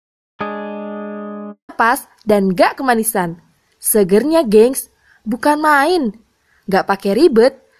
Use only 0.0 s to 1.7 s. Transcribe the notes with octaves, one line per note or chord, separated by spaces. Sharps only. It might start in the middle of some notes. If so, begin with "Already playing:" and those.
G#3 D4 G#4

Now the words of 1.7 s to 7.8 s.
pas, dan gak kemanisan. Segernya, gengs, Bukan main. Gak pakai ribet,